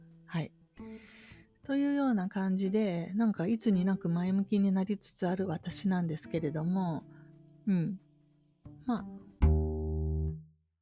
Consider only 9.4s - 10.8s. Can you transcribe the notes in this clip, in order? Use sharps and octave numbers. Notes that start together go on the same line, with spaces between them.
D#2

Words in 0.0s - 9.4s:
はい。というような感じで、なんかいつになく前向きになりつつある私なんですけれども、うん。まあ、